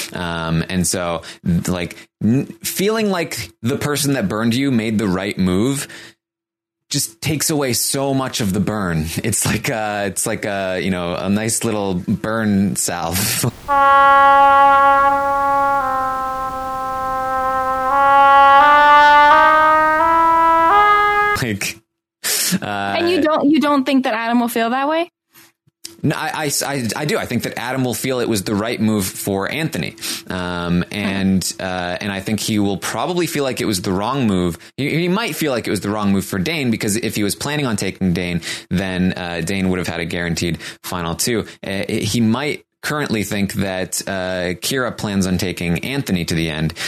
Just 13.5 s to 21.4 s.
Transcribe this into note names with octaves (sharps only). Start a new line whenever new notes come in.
C#4
C#4
C4
C4
C#4
D4
D#4
E4
G#4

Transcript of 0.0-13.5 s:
Um, and so like, feeling like the person that burned you made the right move just takes away so much of the burn. It's like uh it's like a you know a nice little burn salve.